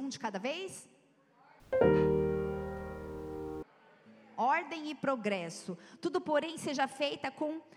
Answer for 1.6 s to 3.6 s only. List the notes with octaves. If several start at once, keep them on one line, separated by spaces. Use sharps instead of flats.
C5
D#2 D#3 G3 A#4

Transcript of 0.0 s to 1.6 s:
um de cada vez?